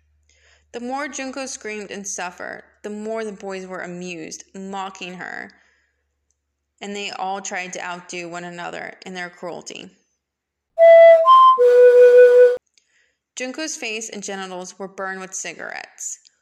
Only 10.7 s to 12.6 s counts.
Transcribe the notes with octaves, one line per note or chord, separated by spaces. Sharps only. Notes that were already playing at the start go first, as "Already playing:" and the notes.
E5
C6
B4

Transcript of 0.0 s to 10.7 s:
The more Junko screamed and suffered, the more the boys were amused, mocking her, and they all tried to outdo one another in their cruelty.